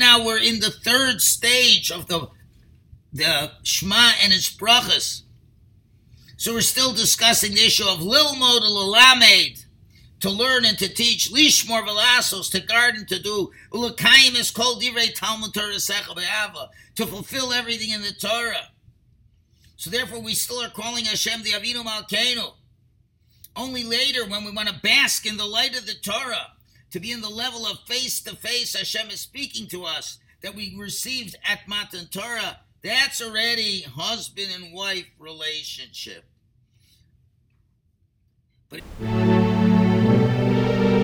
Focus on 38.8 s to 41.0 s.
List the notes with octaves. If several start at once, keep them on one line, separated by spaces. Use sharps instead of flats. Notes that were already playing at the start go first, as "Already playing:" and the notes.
A2 F#3 A3 A4
A4
B2 G3
A#4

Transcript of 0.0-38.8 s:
now we're in the third stage of the the Shema and its brachas. So we're still discussing the issue of lilmod lalamed, to learn and to teach, lishmor velasos, to guard and to do, ulakayim is called divrei Talmud Torah to fulfill everything in the Torah. So therefore we still are calling Hashem the Avinu Malkeinu. Only later, when we want to bask in the light of the Torah, to be in the level of face to face, Hashem is speaking to us, that we received at Matan Torah, that's already husband and wife relationship. But